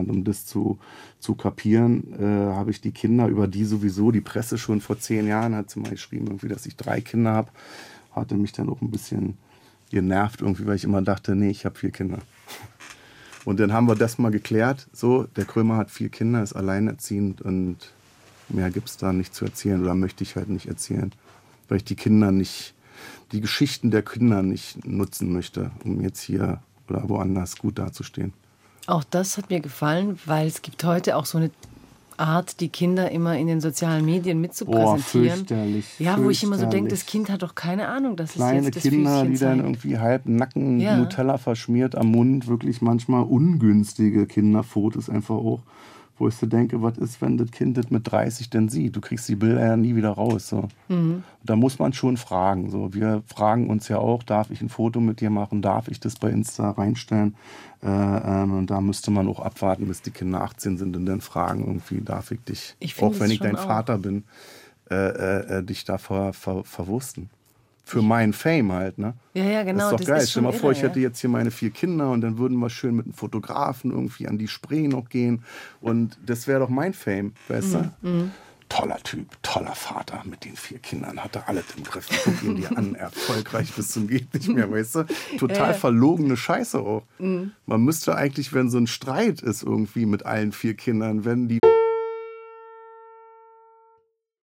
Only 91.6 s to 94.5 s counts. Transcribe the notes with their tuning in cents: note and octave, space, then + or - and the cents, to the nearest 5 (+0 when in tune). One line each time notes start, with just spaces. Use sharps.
A4 +40